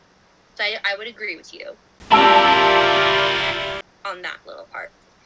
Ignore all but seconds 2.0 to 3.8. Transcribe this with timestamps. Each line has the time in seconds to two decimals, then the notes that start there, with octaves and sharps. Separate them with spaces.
2.12 E4 F4 G4 A#4 D5 A5 E6 D7